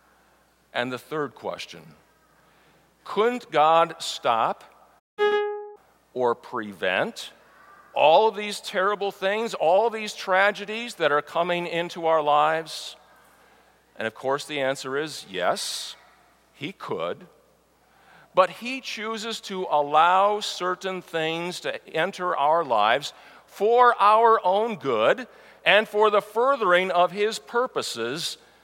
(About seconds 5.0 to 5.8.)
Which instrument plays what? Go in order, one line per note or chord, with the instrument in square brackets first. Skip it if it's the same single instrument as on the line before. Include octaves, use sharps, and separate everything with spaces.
[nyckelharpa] G#4